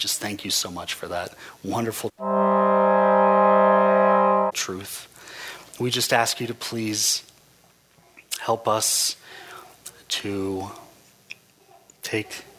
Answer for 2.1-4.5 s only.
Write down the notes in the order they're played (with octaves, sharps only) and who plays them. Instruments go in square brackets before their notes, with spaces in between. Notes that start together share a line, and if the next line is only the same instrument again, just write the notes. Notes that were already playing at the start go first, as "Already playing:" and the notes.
[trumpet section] G3 C5 D#5 E5 G#5 A#5